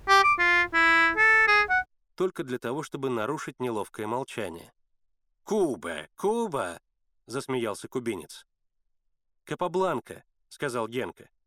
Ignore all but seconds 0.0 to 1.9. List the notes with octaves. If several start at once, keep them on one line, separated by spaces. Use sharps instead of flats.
G4
D6
F4
E4
A4
G#4
F#5